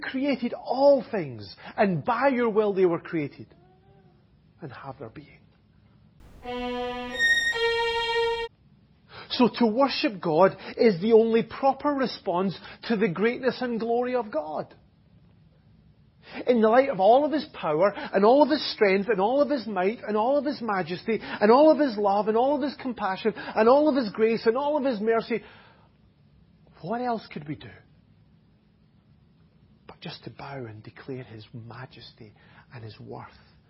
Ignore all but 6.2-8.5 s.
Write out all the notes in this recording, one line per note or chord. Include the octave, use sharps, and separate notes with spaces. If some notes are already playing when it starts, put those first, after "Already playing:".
B3
A#6
A#4